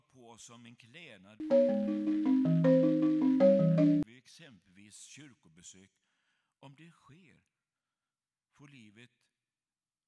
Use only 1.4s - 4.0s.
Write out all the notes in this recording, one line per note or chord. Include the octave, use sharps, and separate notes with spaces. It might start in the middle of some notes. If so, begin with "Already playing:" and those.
Already playing: D#4
B3 C#5
G#3
D#4
D#4
C4
E3
C4 C5
D#4
D#4
C4
G3 C#5
E3
D4 D#5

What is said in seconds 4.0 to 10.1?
vid exempelvis kyrkobesök. Om det sker får livet